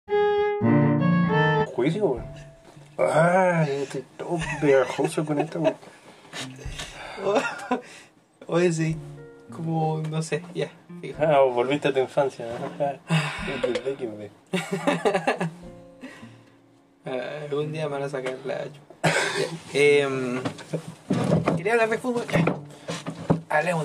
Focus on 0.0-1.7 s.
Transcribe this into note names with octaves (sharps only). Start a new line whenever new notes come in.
G#4
A#2 D3
F3 C#5
D#3 A4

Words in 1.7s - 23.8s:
juicios, weón. Ay, estoy todo pegajoso con esto, weón. Oye, sí. Como, no sé, ya. fijo. Ah, volviste a tu infancia. ¿no? Ah, algún día me van a sacar la. Em, Quería hablar de fútbol. Hablemos